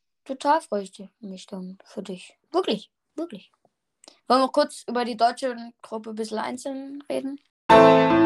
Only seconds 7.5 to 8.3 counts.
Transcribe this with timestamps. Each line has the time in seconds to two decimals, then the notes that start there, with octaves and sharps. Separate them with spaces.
7.69 A2 E3 A3 C4 A5
8.10 A2